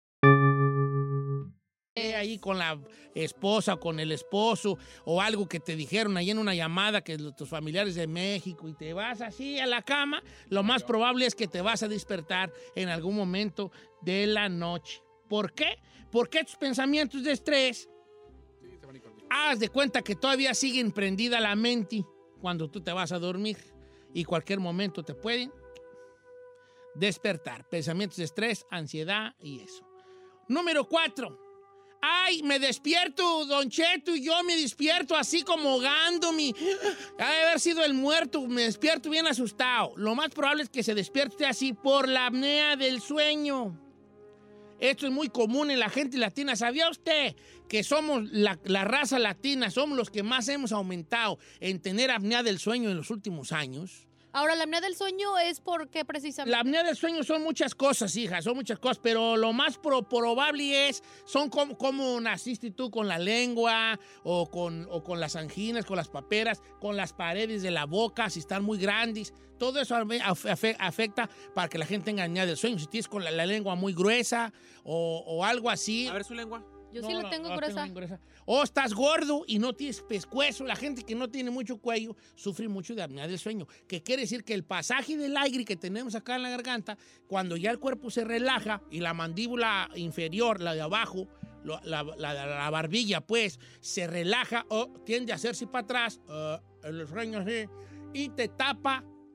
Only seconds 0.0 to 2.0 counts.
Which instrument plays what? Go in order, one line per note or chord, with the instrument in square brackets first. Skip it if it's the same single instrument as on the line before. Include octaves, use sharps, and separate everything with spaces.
[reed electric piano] C#3 G#4 D6 A6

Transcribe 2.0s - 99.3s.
pelea ahí con la esposa o con el esposo o algo que te dijeron ahí en una llamada que los- tus familiares de México y te vas así a la cama, lo más probable es que te vas a despertar en algún momento de la noche. ¿Por qué? Porque tus pensamientos de estrés haz de cuenta que todavía siguen prendida la mente cuando tú te vas a dormir y cualquier momento te pueden despertar. Pensamientos de estrés, ansiedad y eso. Número cuatro. Ay, me despierto, Don Cheto, y yo me despierto así como ahogándome. Ha de haber sido el muerto, me despierto bien asustado. Lo más probable es que se despierte así por la apnea del sueño. Esto es muy común en la gente latina. ¿Sabía usted que somos la, raza latina, somos los que más hemos aumentado en tener apnea del sueño en los últimos años? Ahora, la apnea del sueño es porque precisamente. La apnea del sueño son muchas cosas, hija, son muchas cosas, pero lo más pro- probable es, son como, como naciste tú con la lengua o con, o con las anginas, con las paperas, con las paredes de la boca, si están muy grandes. Todo eso afe- afe- afecta para que la gente tenga apnea del sueño. Si tienes con la, la lengua muy gruesa o, o algo así. A ver su lengua. Yo sí la tengo gruesa. O estás gordo y no tienes pescuezo. La gente que no tiene mucho cuello sufre mucho de apnea del sueño. Que quiere decir que el pasaje del aire que tenemos acá en la garganta, cuando ya el cuerpo se relaja y la mandíbula inferior, la de abajo, la- la- la barbilla, pues, se relaja o tiende a hacerse para atrás, eh, el sueño así, y te tapa